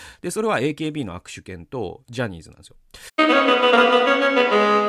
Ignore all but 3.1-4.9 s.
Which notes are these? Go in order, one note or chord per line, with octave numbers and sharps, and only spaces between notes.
D#4
B3
C#4
B3
B3
A#3
B3
B3
C#4
C#4
B3
G#3